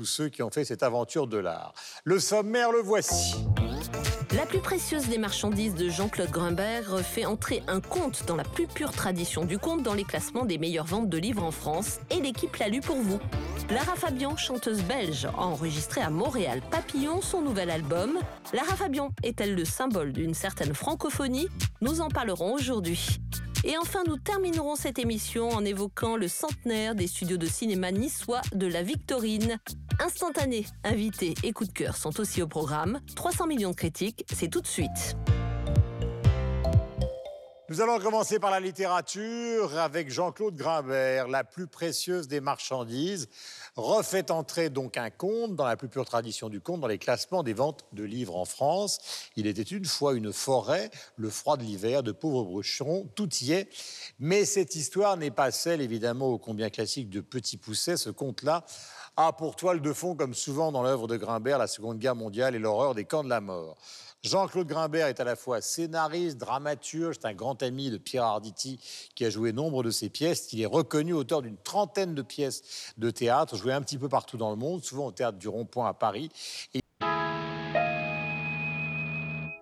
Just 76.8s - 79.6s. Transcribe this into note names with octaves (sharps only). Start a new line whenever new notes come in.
D#2 A3 E4 G#4 A#5
D#5 F5 D#7